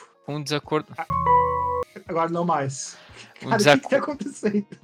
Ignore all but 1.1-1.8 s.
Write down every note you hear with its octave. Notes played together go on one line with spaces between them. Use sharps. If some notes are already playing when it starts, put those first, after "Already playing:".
Already playing: E2 C3 E3 C#5 C6 C#6
B4 B5